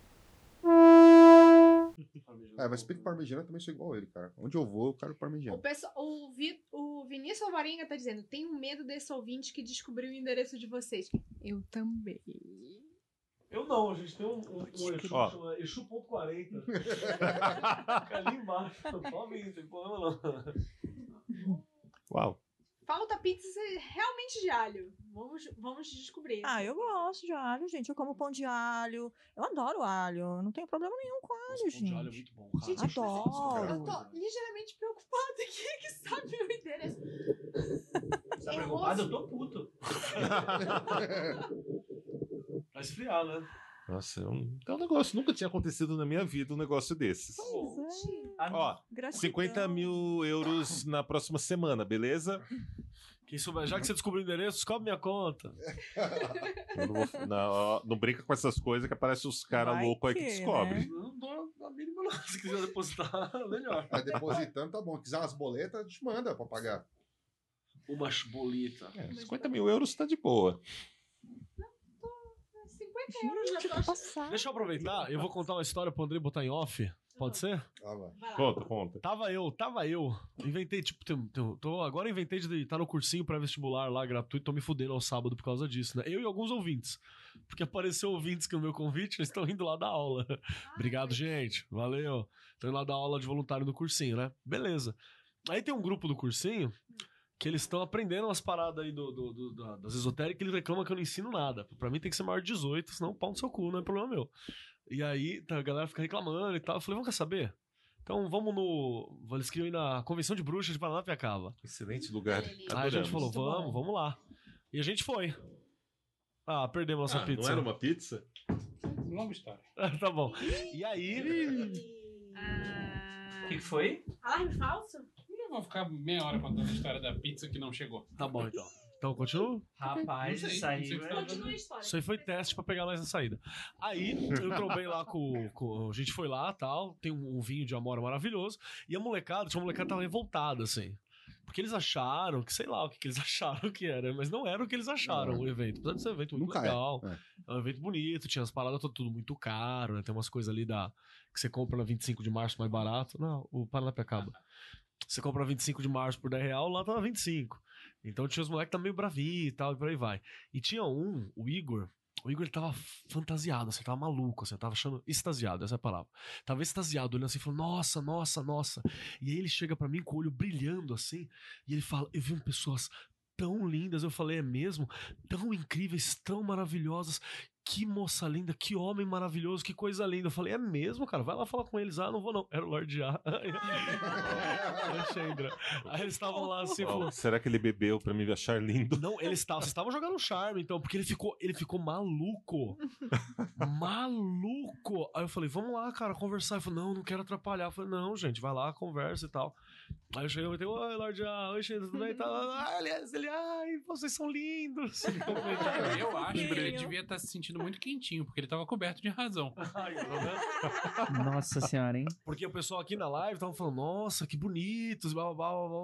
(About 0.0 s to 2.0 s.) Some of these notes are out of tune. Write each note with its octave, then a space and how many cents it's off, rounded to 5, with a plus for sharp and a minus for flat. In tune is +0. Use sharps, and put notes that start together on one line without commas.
E4 +10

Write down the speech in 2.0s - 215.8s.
É, mas se bem que parmegiana também sou igual a ele, cara. Onde eu vou, eu quero O, parmegiana. pessoal, o, Vi- o Vinícius Alvarenga tá dizendo: tenho medo desse ouvinte que descobriu o endereço de vocês. Eu também. Eu não, a gente tem um, um, um Exu que chama Exu.40. Fica ali embaixo. Só vir, não tem problema não. Uau. Falta pizza realmente de alho. Vamos, vamos descobrir. Ah, eu gosto de alho, gente. Eu como pão de alho. Eu adoro alho. Eu não tenho problema nenhum com alho, Nossa, pão de alho é gente. muito bom, cara. Gente, Adoro. eu tô ligeiramente preocupada aqui que sabe o endereço. Tá É preocupado? Eu tô puto. Vai esfriar, né? Nossa, é um, é um negócio. Nunca tinha acontecido na minha vida um negócio desses. Pois é. Ó, Gratidão. 50 mil euros na próxima semana, beleza? Quem souber, já que você descobriu o endereço, descobre minha conta. Eu não, vou- não, ó, não brinca com essas coisas que aparece os caras Vai loucos aí que que, descobrem. né? Não dou a mínima não. Se quiser depositar, melhor. Tá depositando, tá bom. Quiser umas boletas, a gente manda pra pagar. Uma bolita. É, 50 mil euros tá de boa. 50 euros já tô achando. Passar. Deixa eu aproveitar, eu vou contar uma história pro André botar em off. Pode ser? Ah, vai. Vai lá. Conta, conta. Tava eu, tava eu. Inventei, tipo, tem- tem- tô, agora inventei de estar no cursinho pré-vestibular lá, gratuito, tô me fudendo ao sábado por causa disso, né? Eu e alguns ouvintes. Porque apareceu ouvintes que no meu convite eles estão indo lá da aula. Obrigado, gente. Valeu. Estão indo lá dar aula de voluntário no cursinho, né? Beleza. Aí tem um grupo do cursinho que eles estão aprendendo umas paradas aí do, do- do- da- das esotéricas e eles reclamam que eu não ensino nada. Pra mim tem que ser maior de 18, senão pau no seu cu, não é problema meu. E aí tá, a galera fica reclamando e tal. Eu falei, vamos quer saber? Então vamos no. Eles queriam ir na Convenção de Bruxas de Paranapiacaba. Excelente lugar. Aí a gente falou, vamos, vamos lá. E a a foi. Ah, perdemos nossa Ah, pizza. Não era uma pizza? Longa história. tá bom. E aí. Ah, que foi? Alarme falso? Eu vou ficar meia hora contando a história da pizza que não chegou. Tá bom então. Então continua? Rapaz, sei, isso aí. não sei vai- Continua a história. Isso aí foi teste pra pegar nós na saída. Aí eu trombei lá com, com- A gente foi lá tal. Tem um, um vinho de amora maravilhoso. E a molecada, tinha uma molecada que tava revoltada, assim. Porque eles acharam que, sei lá o que, que eles acharam que era, mas não era o que eles acharam o evento. Apesar de ser um evento muito Nunca legal. é. É. É um evento bonito, tinha as paradas tudo, tudo muito caro, né? Tem umas coisas ali da que você compra na 25 de março mais barato. Não, o Paranapiacaba. Você compra na 25 de março por 10 real, lá tava 25. Então tinha os moleques que tá meio bravinho e tal, e por aí vai. E tinha um, o Igor. O Igor ele tava fantasiado, assim, tava maluco, assim, tava achando extasiado, essa é a palavra. Tava extasiado, olhando assim, falando, nossa, nossa, nossa. E aí ele chega pra mim com o olho brilhando assim, e ele fala: Eu vi pessoas tão lindas. Eu falei: É mesmo? Tão incríveis, tão maravilhosas. Que moça linda, que homem maravilhoso, que coisa linda. Eu falei: É mesmo, cara? Vai lá falar com eles. Ah, não vou não. Era o Lorde A. Alexandra. Aí eles estavam lá assim, falou. será que ele bebeu pra me achar lindo? Não, eles estavam, vocês estavam jogando charme, então, porque ele ficou, ele ficou maluco. maluco. Aí eu falei, vamos lá, cara, conversar. Ele falou, não, não quero atrapalhar. Eu falei, não, gente, vai lá, conversa e tal. Aí eu cheguei e falei, oi, Lorde, ah, oi, Xandra, tudo bem? Ah, aliás, ele, ai, vocês são lindos. Eu acho que ele devia estar se sentindo muito quentinho, porque ele tava coberto de razão. Ai? Nossa senhora, hein? Porque o pessoal aqui na live tava falando, nossa, que bonitos, blá, blá, blá, blá,